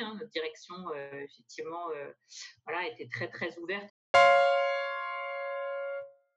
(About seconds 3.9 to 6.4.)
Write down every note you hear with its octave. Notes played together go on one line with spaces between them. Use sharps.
C#5 F5 C6